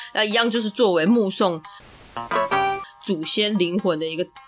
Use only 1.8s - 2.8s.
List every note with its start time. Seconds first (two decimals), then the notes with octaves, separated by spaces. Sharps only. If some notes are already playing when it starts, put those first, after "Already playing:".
2.17 A#2
2.31 F3 A3 C#5 E5 B5
2.51 G2 C#3 C#4 G4 G5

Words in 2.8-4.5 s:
祖先灵魂的一个